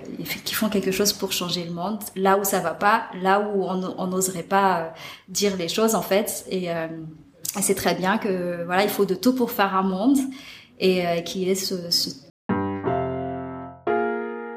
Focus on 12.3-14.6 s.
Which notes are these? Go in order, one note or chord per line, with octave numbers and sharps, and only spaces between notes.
G2
F2 C3 F5
A#3 F4 G#4 A#4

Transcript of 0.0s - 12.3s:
qui font quelque chose pour changer le monde là où ça va pas, là où on n'oserait pas dire les choses en fait. Et, et c'est très bien que voilà, il faut de tout pour faire un monde et qu'il y ait ce, ce